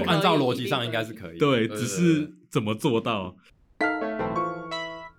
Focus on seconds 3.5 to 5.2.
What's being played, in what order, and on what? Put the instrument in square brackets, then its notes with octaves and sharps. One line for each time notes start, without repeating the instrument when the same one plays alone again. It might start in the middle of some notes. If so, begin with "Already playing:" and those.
[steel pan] D#4 A4 F5 [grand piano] F6 B6
[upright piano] A3 [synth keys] C#5
[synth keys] B1 C4 [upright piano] A2 [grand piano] E3 [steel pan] A4
[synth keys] F3 [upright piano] C#6
[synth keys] E5 B5 B6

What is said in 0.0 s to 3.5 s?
按照逻辑上应该是可以。对，只是怎么做到？